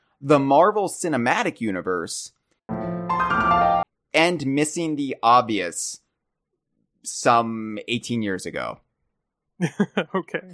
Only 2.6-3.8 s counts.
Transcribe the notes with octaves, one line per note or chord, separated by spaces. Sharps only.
A2 F3
A5 C6
D#6 G6
A2 F3 D6 F6
D6 F6
F5 A5
D#5 G5